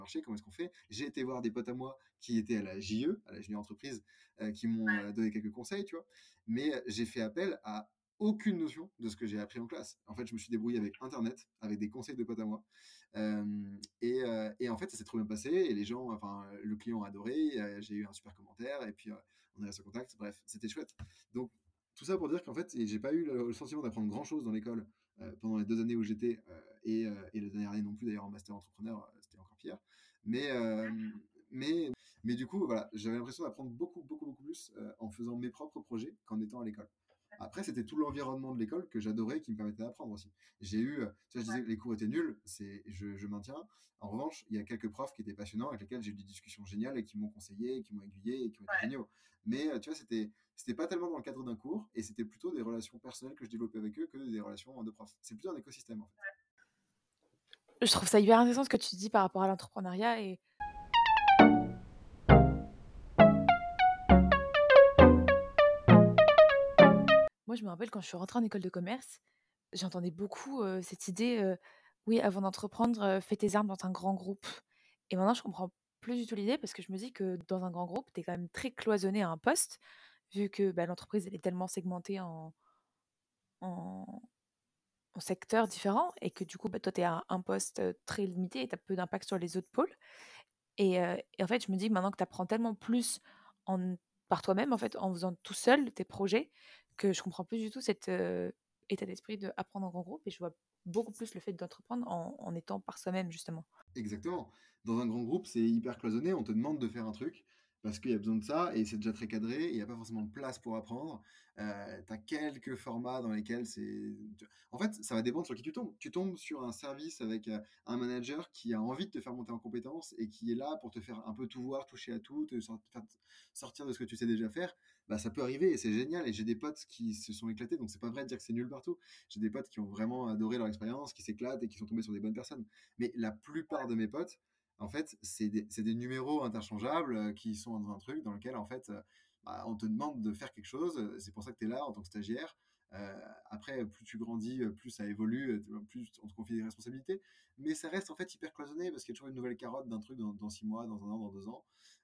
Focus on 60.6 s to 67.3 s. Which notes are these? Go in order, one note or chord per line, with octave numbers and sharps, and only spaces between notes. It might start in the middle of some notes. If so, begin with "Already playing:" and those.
Already playing: G#5
A#5
A5
G#5
G5
A#2 F#3 A3 D4 F#5
C2 C3 D#3 G#3 F5
F#2 D#3 G#3 C#4 E5
F5
F#5
C#2 C#3 F#3 F5
C#5
D5
C5
C#5
E2 C#3 F#3 B3 D4 C5
C#5
D5
A#2 F3 G#3 D#5
D#5
D5
D#5
C#5
C3 F3 G#3 C#4 D5
D#5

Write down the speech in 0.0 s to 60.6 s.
marché, comment est-ce qu'on fait. J'ai été voir des potes à moi qui étaient à la JE, à la Junior Entreprise, euh, qui m'ont euh, donné quelques conseils, tu vois. Mais j'ai fait appel à aucune notion de ce que j'ai appris en classe. En fait, je me suis débrouillé avec Internet, avec des conseils de potes à moi. Euh, et, euh, et en fait, ça s'est trop bien passé. Et les gens, enfin, le client a adoré. euh, j'ai eu un super commentaire. Et puis, on est resté en contact. Bref, c'était chouette. Donc, tout ça pour dire qu'en fait, j'ai pas eu le, sentiment d'apprendre grand chose dans l'école pendant les deux années où j'étais. et, et la dernière année non plus, d'ailleurs, en master entrepreneur, c'était encore pire. Mais, mais, mais du coup, voilà, j'avais l'impression d'apprendre beaucoup, beaucoup, beaucoup plus en faisant mes propres projets qu'en étant à l'école. Après, c'était tout l'environnement de l'école que j'adorais qui me permettait d'apprendre aussi. J'ai eu, euh, tu vois, je disais que les cours étaient nuls, c'est, je, je, maintiens. En revanche, il y a quelques profs qui étaient passionnants avec lesquels j'ai eu des discussions géniales et qui m'ont conseillé, qui m'ont aiguillé et qui ont été géniaux. Mais euh, tu vois, c'était, c'était pas tellement dans le cadre d'un cours et c'était plutôt des relations personnelles que je développais avec eux que des relations de profs. C'est plutôt un écosystème en fait. Je trouve ça hyper intéressant ce que tu dis par rapport à l'entrepreneuriat et